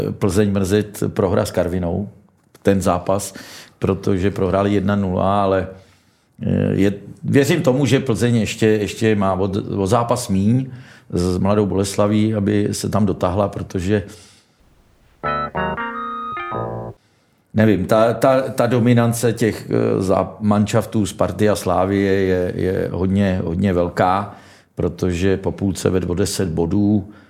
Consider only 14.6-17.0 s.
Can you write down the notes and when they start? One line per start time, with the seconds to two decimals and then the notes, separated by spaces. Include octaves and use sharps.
15.24 D2 B3 D#5 E6
15.55 D#2 F#3 G#3 A#5
15.77 A#3 C4 A#5
15.93 D#6
16.37 F4 G5
16.52 A#1 A2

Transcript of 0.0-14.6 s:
Plzeň mrzet prohra s Karvinou, ten zápas, protože prohráli 1-0, ale eh, je, věřím tomu, že Plzeň ještě, ještě má o, o zápas míň s Mladou Boleslaví, aby se tam dotáhla, protože